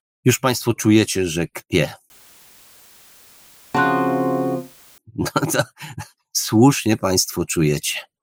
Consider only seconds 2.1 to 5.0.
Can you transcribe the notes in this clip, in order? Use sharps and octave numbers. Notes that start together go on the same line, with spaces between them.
C#3 F3 C4 F#4 A5 C6 F#6